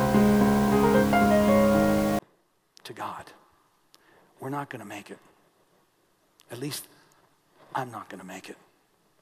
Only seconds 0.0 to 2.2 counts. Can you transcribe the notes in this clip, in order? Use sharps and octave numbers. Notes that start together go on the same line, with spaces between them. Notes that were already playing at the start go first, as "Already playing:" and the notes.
Already playing: C#2 C3 C5
G#3
C#2
C#3 G#4
A#4
G#2 C5
F5
G#3
D#5
G#2 C#5
D#3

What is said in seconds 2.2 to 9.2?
to God, we're not going to make it. At least I'm not going to make it,